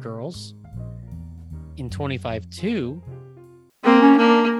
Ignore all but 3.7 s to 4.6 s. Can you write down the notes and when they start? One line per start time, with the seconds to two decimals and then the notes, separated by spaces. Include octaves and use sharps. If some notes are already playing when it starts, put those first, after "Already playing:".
3.84 A#3 C4
4.01 C#4
4.17 A#3 D4